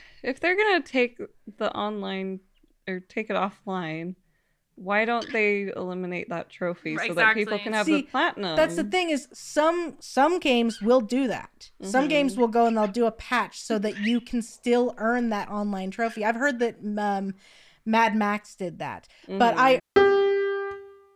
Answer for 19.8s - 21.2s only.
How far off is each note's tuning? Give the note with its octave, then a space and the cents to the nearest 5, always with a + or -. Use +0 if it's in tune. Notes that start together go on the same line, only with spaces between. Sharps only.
G4 +20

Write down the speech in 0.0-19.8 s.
if they're gonna take the online or take it offline, why don't they eliminate that trophy so that people can have See, the platinum? That's the thing is some some games will do that. Some Mhm. games will go and they'll do a patch so that you can still earn that online trophy. I've heard that um, Mad Max did that, but I Mhm.